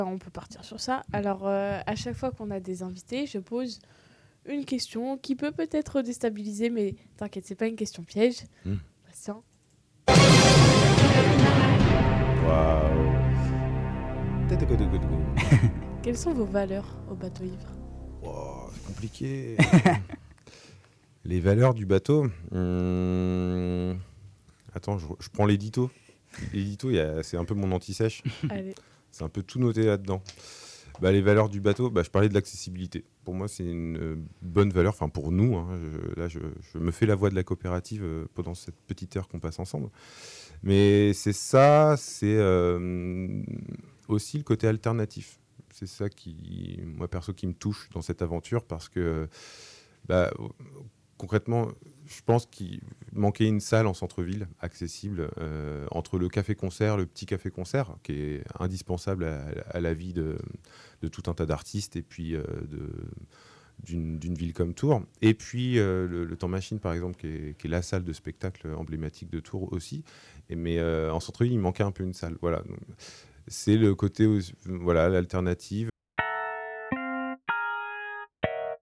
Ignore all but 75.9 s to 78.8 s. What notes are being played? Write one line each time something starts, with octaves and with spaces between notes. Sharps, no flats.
A4 E5 F#5 A#5
C4 F5
G#4 A#5 F6
A#4 C#5 D#5 E5 F#5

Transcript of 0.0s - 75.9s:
on peut partir sur ça. Alors, euh, à chaque fois qu'on a des invités, je pose une question qui peut peut-être déstabiliser, mais t'inquiète, c'est pas une question piège. Hmm. Waouh. Tadadadadadou. quelles sont vos valeurs au bateau ivre? Wow, c'est compliqué. les valeurs du bateau. hum, Attends, je, je prends l'édito. L'édito, c'est un peu mon anti-sèche. C'est un peu tout noté là-dedans. Bah, les valeurs du bateau, bah, je parlais de l'accessibilité. Pour moi, c'est une euh, bonne valeur, enfin pour nous. hein, je- là, je, je me fais la voix de la coopérative euh, pendant cette petite heure qu'on passe ensemble. Mais c'est ça, c'est euh, aussi le côté alternatif. C'est ça qui, moi perso, qui me touche dans cette aventure parce que, bah, concrètement, je pense qu'il manquait une salle en centre-ville accessible euh, entre le café-concert, le petit café-concert, qui est indispensable à, la vie de, tout un tas d'artistes et puis euh, d'une ville comme Tours. Et puis euh, le, Temps Machine, par exemple, qui est, la salle de spectacle emblématique de Tours aussi. Mais en centre-ville, il manquait un peu une salle. Voilà. C'est le côté, voilà, l'alternative,